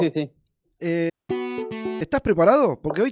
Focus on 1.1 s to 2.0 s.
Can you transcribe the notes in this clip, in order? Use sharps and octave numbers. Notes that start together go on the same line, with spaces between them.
B3 F#4
A4
A3
F#4